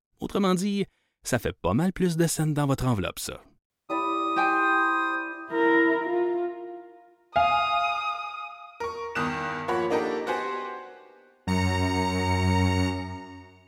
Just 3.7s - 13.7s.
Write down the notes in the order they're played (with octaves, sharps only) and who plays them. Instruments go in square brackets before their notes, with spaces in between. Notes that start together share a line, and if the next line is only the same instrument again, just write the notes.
[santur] G3 E4 D5 [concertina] D#6
[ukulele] G4 G5 G#5 [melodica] C5
[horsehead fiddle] E4 A#4
F4
[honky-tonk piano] F5 G#5 [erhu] D#6
[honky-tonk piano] A#4 C#6
E2 G2 D#3 D#6 F#6 E7
F3 A#3 C#5 F#5 B5
A#3 D4 D#4 G4 A4 A#4
B3 F#4 G4 C5 F#5 G#5
[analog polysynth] F#2 A#5 C#7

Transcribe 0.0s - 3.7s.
Autrement dit, ça fait pas mal plus de scènes dans votre enveloppe, ça.